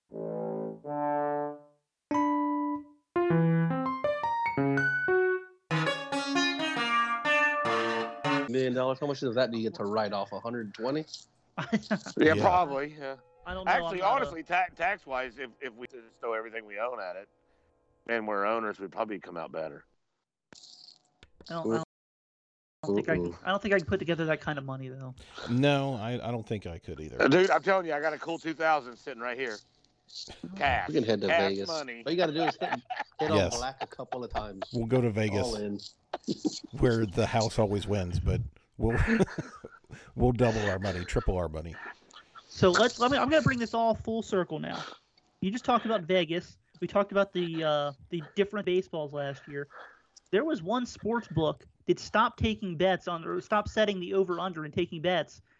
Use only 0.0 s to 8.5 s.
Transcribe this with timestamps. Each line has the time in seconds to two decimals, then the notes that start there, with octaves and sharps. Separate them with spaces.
0.12 A1
0.86 D3
2.11 D4 B5
3.16 F4
3.30 E3
3.70 C4
3.86 C6
4.04 D5
4.23 A#5
4.46 C#7
4.57 C#3
4.77 F#6
5.08 F#4
5.71 D#3
5.86 C#5
6.12 C#4
6.35 F4
6.59 D#4
6.76 A#3
7.25 D4
7.65 A2
8.24 C#3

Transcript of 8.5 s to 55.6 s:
million dollars. How much of that do you get to write off? One hundred twenty. Yeah, Yeah. probably. Yeah. I don't know. Actually, I'm a- honestly, tax tax wise, if if we just throw everything we own at it, and we're owners, we'd probably come out better. I don't, I don't, I don't think I, can, I don't think I can put together that kind of money though. No, I, I don't think I could either. Dude, I'm telling you, I got a cool two thousand sitting right here. Cash. We can head to Cash Vegas. money. All you got to do is hit, hit Yes. on black a couple of times. We'll go to All Vegas in. where the house always wins, but we'll we'll double our money, triple our money. So let's. Let me, I'm going to bring this all full circle now. You just talked about Vegas. We talked about the uh, the different baseballs last year. There was one sports book that stopped taking bets on or stopped setting the over under and taking bets